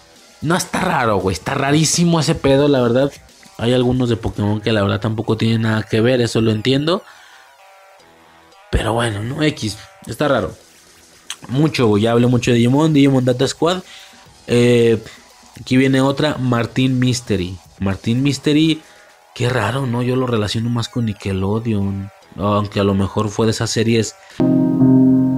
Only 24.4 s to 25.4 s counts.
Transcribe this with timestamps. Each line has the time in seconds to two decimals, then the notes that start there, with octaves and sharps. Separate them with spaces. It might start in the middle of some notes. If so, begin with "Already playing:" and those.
Already playing: C3 F3 C4 D#4
24.80 C3